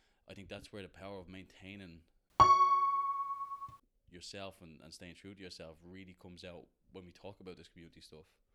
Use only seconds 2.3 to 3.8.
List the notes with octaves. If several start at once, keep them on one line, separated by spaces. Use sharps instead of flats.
C#6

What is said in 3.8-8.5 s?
yourself and, and staying true to yourself really comes out when we talk about this community stuff.